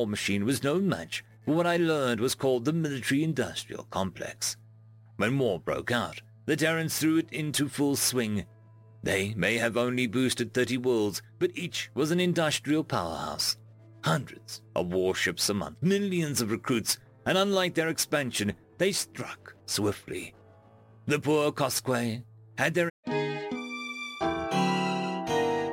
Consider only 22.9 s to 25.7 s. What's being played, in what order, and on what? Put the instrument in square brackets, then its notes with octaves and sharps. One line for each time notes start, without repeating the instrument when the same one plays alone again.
[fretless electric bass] D3 B3 [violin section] D#4 G#4
[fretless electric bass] B3 [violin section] D6
[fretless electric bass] D1 B1 E2 [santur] A3 E4 G4
[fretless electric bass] D3 [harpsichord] E3 F#3 C4 [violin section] B5 E6 F6
[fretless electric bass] G#1 B2 D#3 [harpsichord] A#3 B3 [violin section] D4 G#5 A#5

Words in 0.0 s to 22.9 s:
machine was no match for what I learned was called the military-industrial complex. When war broke out, the Terrans threw it into full swing. They may have only boosted 30 worlds, but each was an industrial powerhouse. Hundreds of warships a month, millions of recruits, and unlike their expansion, they struck swiftly. The poor Koskwe had their